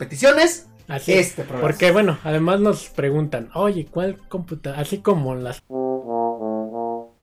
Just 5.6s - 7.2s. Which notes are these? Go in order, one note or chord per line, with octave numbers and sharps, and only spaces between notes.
C3
A#2
A2
A#2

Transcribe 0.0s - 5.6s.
peticiones. Así es. Este programa. Porque bueno, además nos preguntan, oye, ¿cuál computadora? Así como las